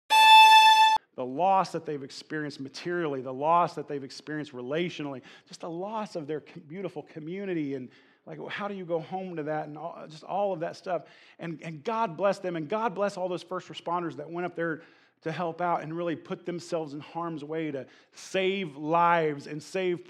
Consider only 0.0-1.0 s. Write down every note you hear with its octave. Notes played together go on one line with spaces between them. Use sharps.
A5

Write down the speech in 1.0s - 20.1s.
the loss that they've experienced materially, the loss that they've experienced relationally, just the loss of their beautiful community and, like, how do you go home to that? And all, just all of that stuff. And, and God bless them. And God bless all those first responders that went up there to help out and really put themselves in harm's way to save lives and save